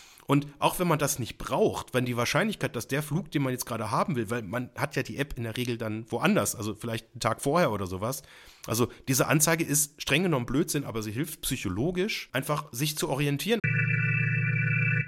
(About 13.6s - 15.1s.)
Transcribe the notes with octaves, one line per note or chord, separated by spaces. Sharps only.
A#2 D3 E3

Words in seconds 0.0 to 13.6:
Und auch wenn man das nicht braucht, wenn die Wahrscheinlichkeit, dass der Flug, den man jetzt gerade haben will, weil man hat ja die App in der Regel dann woanders, also vielleicht einen Tag vorher oder sowas. Also diese Anzeige ist streng genommen Blödsinn, aber sie hilft psychologisch einfach sich zu orientieren